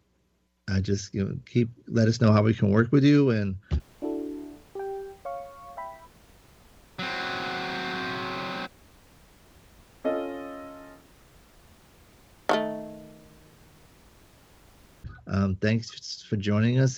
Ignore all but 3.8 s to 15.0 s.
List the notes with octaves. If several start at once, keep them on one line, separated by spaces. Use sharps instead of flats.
D4 E4 F#4 A4
G4 G5
C#5 F5 C#6
E5 G5 B5
F#3 C4
C#4 F4 A4 D#5
D#3 F3 A3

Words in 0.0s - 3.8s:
I just you know, keep let us know how we can work with you, and